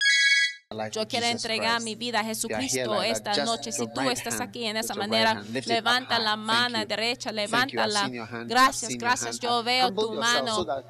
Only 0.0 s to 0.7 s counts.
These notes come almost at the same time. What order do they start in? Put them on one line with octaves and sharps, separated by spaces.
G#6 C#7 B6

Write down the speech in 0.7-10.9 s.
Yo quiero entregar mi vida a Jesucristo esta noche. Si tú estás aquí en esa manera, levanta la mano derecha, levántala. Gracias, gracias. Yo veo tu mano.